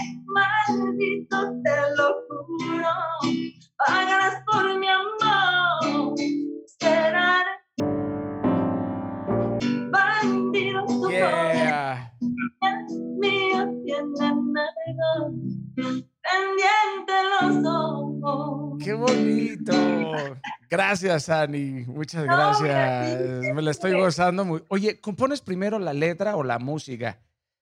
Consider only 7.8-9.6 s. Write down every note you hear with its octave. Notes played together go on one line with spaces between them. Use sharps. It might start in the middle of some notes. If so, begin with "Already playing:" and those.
Already playing: A1 G2 D3
A1 G2 F3 C4 D#4
A#1 A#2 G3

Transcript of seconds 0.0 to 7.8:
maldito, te lo juro. Pagarás por mi amor, esperaré,